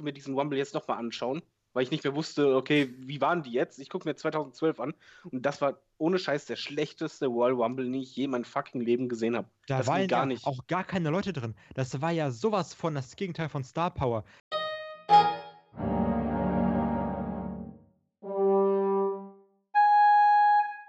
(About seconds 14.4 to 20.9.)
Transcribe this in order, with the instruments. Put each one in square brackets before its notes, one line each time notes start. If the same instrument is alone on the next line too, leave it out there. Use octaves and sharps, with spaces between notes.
[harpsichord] D#5
[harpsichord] E2 A#4 [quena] G#5
[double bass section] D2 G2 D#3 F#3 A#3 C#4
[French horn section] G3
[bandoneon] G#5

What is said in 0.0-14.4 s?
mir diesen Rumble jetzt nochmal anschauen, weil ich nicht mehr wusste, okay, wie waren die jetzt? Ich gucke mir 2012 an und das war ohne Scheiß der schlechteste Royal Rumble, den ich je in meinem fucking Leben gesehen habe. Da das waren gar ja nicht. auch gar keine Leute drin. Das war ja sowas von das Gegenteil von Star Power.